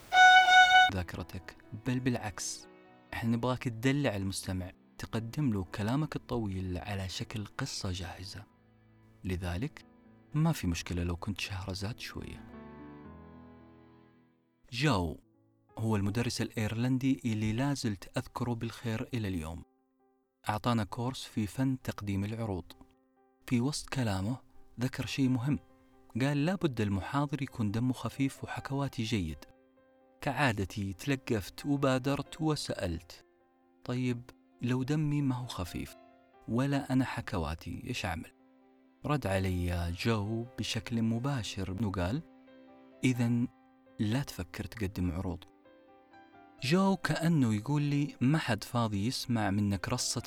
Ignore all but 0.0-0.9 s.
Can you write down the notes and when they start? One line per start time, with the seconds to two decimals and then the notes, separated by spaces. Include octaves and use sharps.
0.13 F#5
0.47 F#5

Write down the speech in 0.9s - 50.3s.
ذاكرتك بل بالعكس. إحنا نبغاك تدلع المستمع تقدم له كلامك الطويل على شكل قصة جاهزة. لذلك ما في مشكلة لو كنت شهرزاد شوية. جو هو المدرس الأيرلندي اللي لازلت أذكره بالخير إلى اليوم. أعطانا كورس في فن تقديم العروض. في وسط كلامه ذكر شيء مهم. قال لابد المحاضر يكون دمه خفيف وحكواتي جيد. كعادتي تلقفت وبادرت وسألت. طيب لو دمي ما هو خفيف ولا أنا حكواتي إيش أعمل؟ رد علي جو بشكل مباشر. وقال إذا لا تفكر تقدم عروض. جو كأنه يقول لي ما حد فاضي يسمع منك رصة